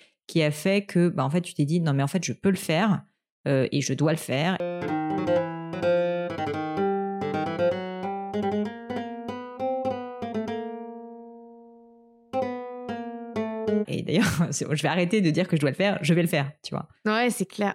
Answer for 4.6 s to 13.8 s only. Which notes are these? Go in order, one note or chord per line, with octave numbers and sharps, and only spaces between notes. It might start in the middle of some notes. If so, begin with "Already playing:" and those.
Already playing: F3
D3
D#3
G3
F#3
F3
E3
F#3
F3
E3
D#3
D3
D#3
G3
D3
D#3
E3
F3
F#3
G3
G#3
G3
G#3
A#3
B3
A#3
B3
C4
C4
B3
A#3
A3
A#3
C4
B3
A#3
A3
G#3